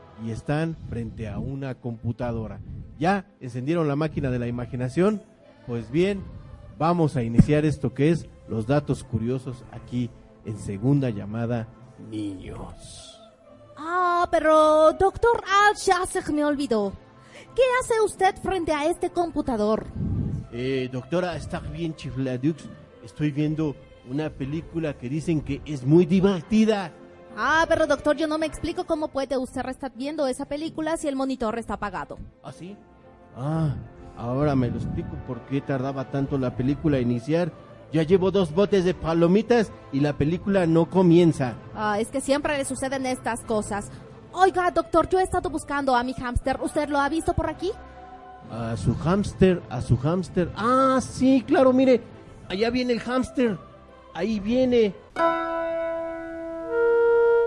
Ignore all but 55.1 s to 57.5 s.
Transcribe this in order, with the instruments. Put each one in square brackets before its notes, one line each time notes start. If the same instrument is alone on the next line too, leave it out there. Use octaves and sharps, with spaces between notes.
[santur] E4 F#5
[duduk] A#4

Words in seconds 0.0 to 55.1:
y están frente a una computadora. ¿Ya encendieron la máquina de la imaginación? Pues bien, vamos a iniciar esto que es los datos curiosos aquí en segunda llamada Niños. Ah, pero doctor Al ya me olvidó. ¿Qué hace usted frente a este computador? Eh, doctora, está bien chifladux. Estoy viendo una película que dicen que es muy divertida. Ah, pero doctor, yo no me explico cómo puede usted estar viendo esa película si el monitor está apagado. ¿Ah, sí? Ah, ahora me lo explico por qué tardaba tanto la película a iniciar. Ya llevo dos botes de palomitas y la película no comienza. Ah, es que siempre le suceden estas cosas. Oiga, doctor, yo he estado buscando a mi hámster. ¿Usted lo ha visto por aquí? A su hámster, a su hámster. Ah, sí, claro, mire, allá viene el hámster. Ahí viene.